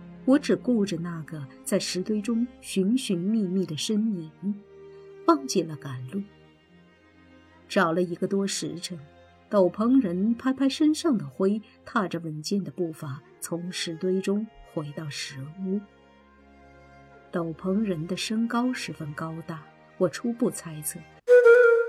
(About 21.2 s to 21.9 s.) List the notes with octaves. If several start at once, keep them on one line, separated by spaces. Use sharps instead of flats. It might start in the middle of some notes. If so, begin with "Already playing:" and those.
B4
A#4
B4
A#4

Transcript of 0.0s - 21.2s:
我只顾着那个在石堆中寻寻觅觅的身影，忘记了赶路。找了一个多时辰，斗篷人拍拍身上的灰，踏着稳健的步伐从石堆中回到石屋。斗篷人的身高十分高大，我初步猜测。